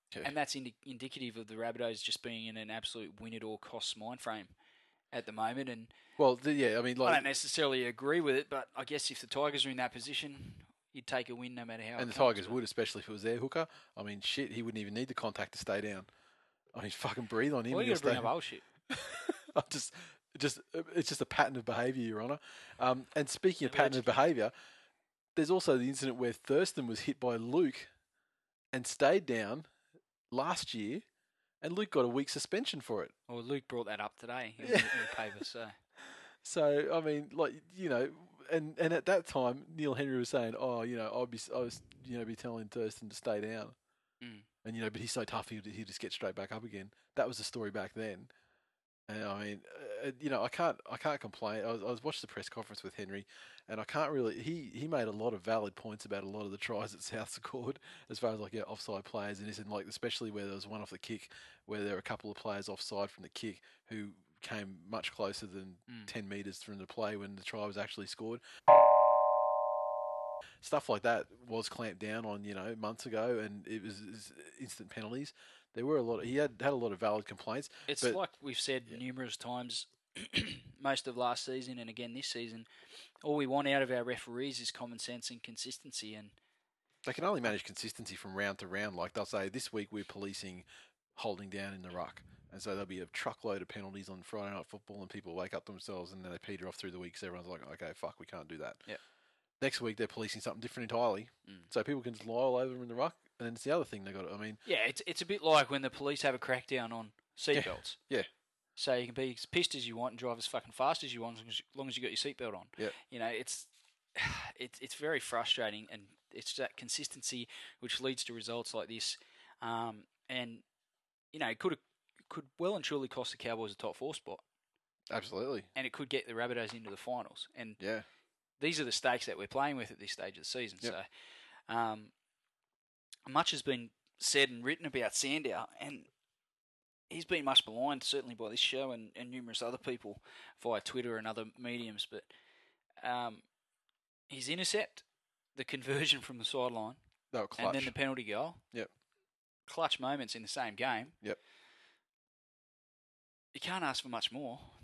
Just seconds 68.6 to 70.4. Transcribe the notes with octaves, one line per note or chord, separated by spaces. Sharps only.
D5 D#5 F#5 G#5 A#5 C6